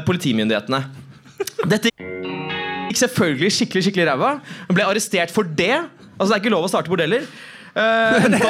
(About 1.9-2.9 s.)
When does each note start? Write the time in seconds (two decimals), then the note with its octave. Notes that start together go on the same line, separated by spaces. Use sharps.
2.00 F#2
2.25 D#3 F#3
2.49 F#2 F#4 G#4
2.75 F#3